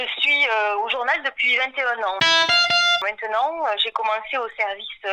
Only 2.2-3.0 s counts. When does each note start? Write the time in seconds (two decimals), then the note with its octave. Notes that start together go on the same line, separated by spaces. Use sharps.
2.22 E4
2.49 F5
2.71 F5